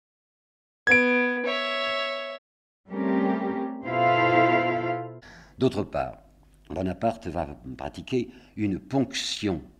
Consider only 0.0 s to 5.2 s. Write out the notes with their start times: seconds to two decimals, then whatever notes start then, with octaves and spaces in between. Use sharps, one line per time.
0.87 B3 G#6 D7
1.46 C#5 E5
2.90 G3 A3 C4 C#4 G4 A#4
3.85 B2 E4 F4 A4 C5 F5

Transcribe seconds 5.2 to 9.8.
D'autre part, Bonaparte va pratiquer une ponction